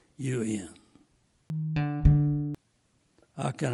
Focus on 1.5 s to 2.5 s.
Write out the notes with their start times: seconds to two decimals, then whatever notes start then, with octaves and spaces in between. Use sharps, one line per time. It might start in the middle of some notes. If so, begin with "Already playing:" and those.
Already playing: D#3
1.76 D3
2.05 D3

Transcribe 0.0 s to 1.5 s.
you in.